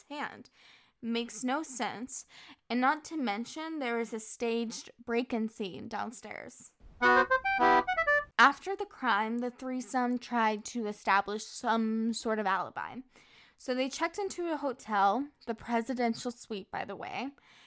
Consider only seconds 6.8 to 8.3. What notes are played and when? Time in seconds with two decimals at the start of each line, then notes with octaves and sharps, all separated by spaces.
7.02 B3 F#4 F#5
7.16 C5
7.31 C5
7.45 G5
7.59 B3 E4 G4
7.88 F#5
7.97 E5
8.07 D5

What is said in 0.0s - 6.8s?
hand? makes no sense, and not to mention there is a staged break in scene downstairs.